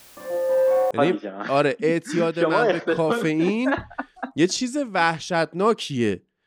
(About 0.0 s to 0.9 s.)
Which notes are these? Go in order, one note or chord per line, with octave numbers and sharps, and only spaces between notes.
C5 D5
F3
B4 A5
C#5 F#5